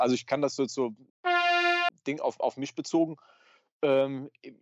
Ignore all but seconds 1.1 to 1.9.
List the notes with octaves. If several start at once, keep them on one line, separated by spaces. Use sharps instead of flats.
F4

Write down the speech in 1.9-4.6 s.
Ding auf, auf mich bezogen. Ähm,